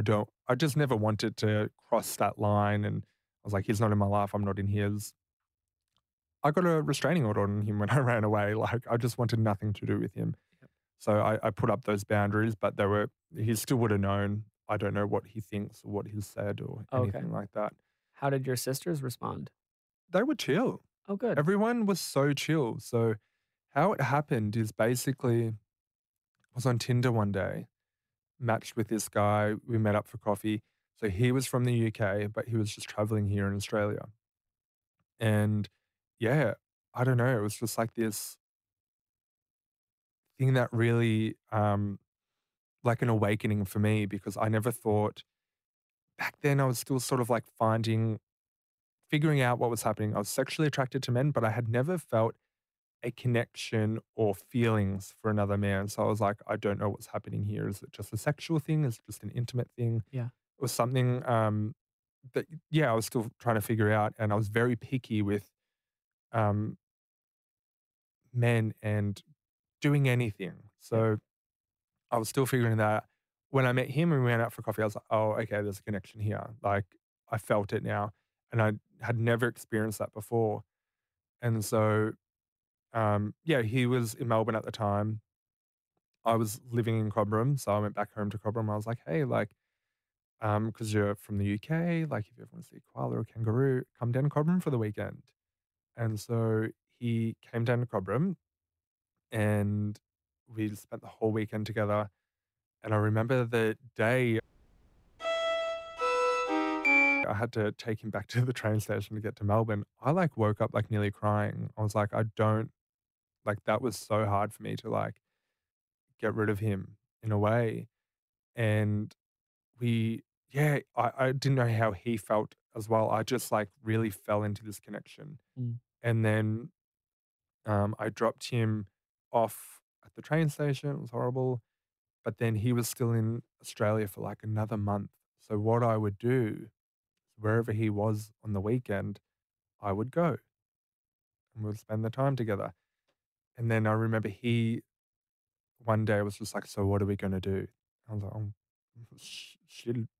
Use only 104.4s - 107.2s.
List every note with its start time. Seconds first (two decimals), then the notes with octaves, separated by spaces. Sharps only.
105.21 E5
105.98 B4 E6
106.48 D#4 G4
106.85 C#4 D7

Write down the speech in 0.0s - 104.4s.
don't, I just never wanted to cross that line. And I was like, he's not in my life. I'm not in his. I got a restraining order on him when I ran away. Like, I just wanted nothing to do with him. Yep. So I, I put up those boundaries, but they were, he still would have known. I don't know what he thinks or what he's said or Okay. anything like that. How did your sisters respond? They were chill. Oh, good. Everyone was so chill. So how it happened is basically I was on Tinder one day, matched with this guy. We met up for coffee. So he was from the UK, but he was just traveling here in Australia. And yeah, I don't know. It was just like this thing that really um like an awakening for me because I never thought back then I was still sort of like finding figuring out what was happening. I was sexually attracted to men, but I had never felt a connection or feelings for another man. So I was like, I don't know what's happening here. Is it just a sexual thing? Is it just an intimate thing? Yeah. It was something um, that, yeah, I was still trying to figure out. And I was very picky with um, men and doing anything. So I was still figuring that. When I met him and we went out for coffee, I was like, oh, okay, there's a connection here. Like I felt it now. And I had never experienced that before. And so, um, yeah, he was in Melbourne at the time. I was living in Cobram. So I went back home to Cobram. I was like, hey, like, um, because you're from the UK, like if you ever want to see koala or kangaroo, come down to Cobram for the weekend. And so he came down to Cobram and we spent the whole weekend together. And I remember the day